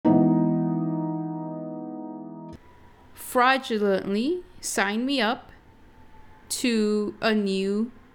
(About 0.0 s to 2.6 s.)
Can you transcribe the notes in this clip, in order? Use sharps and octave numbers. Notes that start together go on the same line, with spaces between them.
E3 G#3 B3 D#4